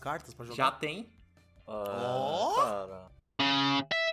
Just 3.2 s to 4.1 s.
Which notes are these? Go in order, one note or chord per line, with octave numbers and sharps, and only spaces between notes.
C#3
E5